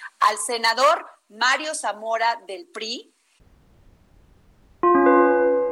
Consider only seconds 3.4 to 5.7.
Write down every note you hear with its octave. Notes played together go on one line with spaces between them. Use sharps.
F4
C#4
B4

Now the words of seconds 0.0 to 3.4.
al senador Mario Zamora del PRI,